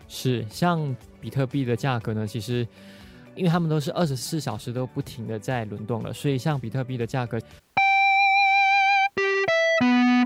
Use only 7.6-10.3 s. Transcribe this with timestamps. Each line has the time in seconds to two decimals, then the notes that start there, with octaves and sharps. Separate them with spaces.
7.78 G5
9.18 G4
9.48 E5
9.81 B3